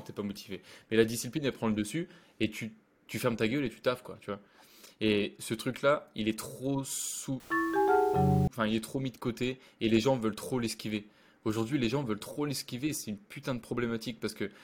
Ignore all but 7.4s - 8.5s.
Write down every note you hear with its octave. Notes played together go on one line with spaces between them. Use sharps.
E4 C#6 A6
G4 G#5
G#4 F#5 A5 F6
F2 C#3 F#3 D4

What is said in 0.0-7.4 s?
tu n'es pas motivé. Mais la discipline, elle prend le dessus et tu, tu fermes ta gueule et tu taffes, quoi, tu vois. Et ce truc-là, il est trop sous,